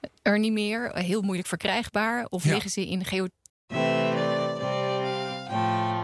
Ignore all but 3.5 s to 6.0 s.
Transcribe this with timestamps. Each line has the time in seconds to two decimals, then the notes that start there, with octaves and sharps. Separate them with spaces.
3.70 C3 E3 A3 C4 E5
4.15 D5
4.59 C3 G3 C4 D5
5.03 F5
5.47 A2 F3 A3 G5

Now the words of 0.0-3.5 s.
er niet meer? Heel moeilijk verkrijgbaar? Of Ja. liggen ze in geo